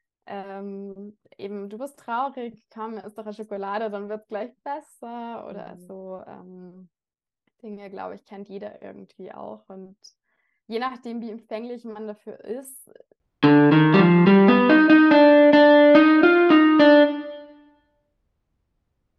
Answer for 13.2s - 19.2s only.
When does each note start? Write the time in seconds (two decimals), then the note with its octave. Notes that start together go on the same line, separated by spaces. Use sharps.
13.44 D3
13.72 D#3
13.94 G3
13.99 F3
14.27 G3
14.48 B3
14.69 D#4
14.90 D#4
15.11 D4
15.53 D4
15.95 D#4
16.23 F4
16.50 D#4
16.79 D4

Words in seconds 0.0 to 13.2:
ähm, eben, du bist traurig, komm, isst doch eine Schokolade, dann wird es gleich besser. Oder mhm. so ähm, Dinge, glaube ich, kennt jeder irgendwie auch. Und je nachdem, wie empfänglich man dafür ist,